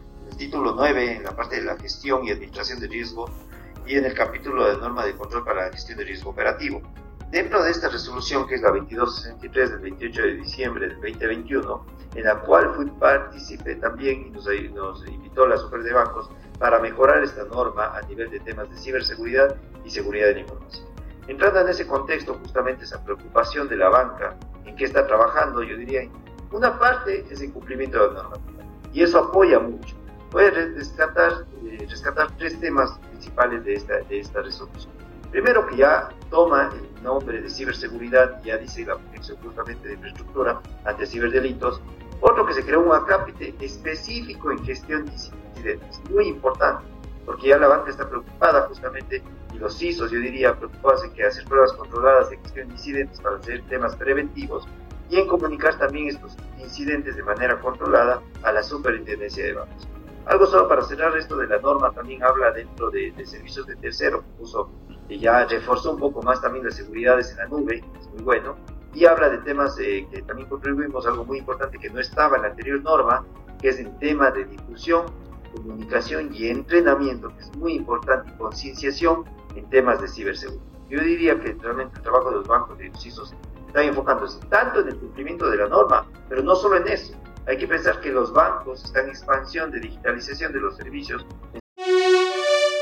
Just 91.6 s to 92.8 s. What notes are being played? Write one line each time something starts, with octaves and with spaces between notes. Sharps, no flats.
F#4
D5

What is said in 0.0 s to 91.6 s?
El título 9, en la parte de la gestión y administración de riesgo, y en el capítulo de norma de control para la gestión de riesgo operativo. Dentro de esta resolución, que es la 2263 del 28 de diciembre del 2021, en la cual fui partícipe también y nos, nos invitó la Super de Bancos para mejorar esta norma a nivel de temas de ciberseguridad y seguridad de la información. Entrando en ese contexto, justamente esa preocupación de la banca, en qué está trabajando, yo diría, una parte es el cumplimiento de la normativa, y eso apoya mucho. Voy a rescatar, eh, rescatar tres temas principales de esta, resolución. Primero, que ya toma el nombre de ciberseguridad, ya dice la protección justamente de infraestructura ante ciberdelitos. Otro, que se creó un acápite específico en gestión de incidentes, muy importante porque ya la banca está preocupada justamente, y los CISOs, yo diría, preocupados en que hacer pruebas controladas de gestión de incidentes para hacer temas preventivos y en comunicar también estos incidentes de manera controlada a la superintendencia de bancos. Algo solo para cerrar esto de la norma, también habla dentro de, servicios de tercero, puso y ya reforzó un poco más también las seguridades en la nube, es muy bueno, y habla de temas eh, que también contribuimos, algo muy importante que no estaba en la anterior norma, que es el tema de difusión comunicación y entrenamiento, que es muy importante, y concienciación en temas de ciberseguridad. Yo diría que realmente el trabajo de los bancos de los está enfocándose tanto en el cumplimiento de la norma, pero no solo en eso. Hay que pensar que los bancos están en expansión de digitalización de los servicios en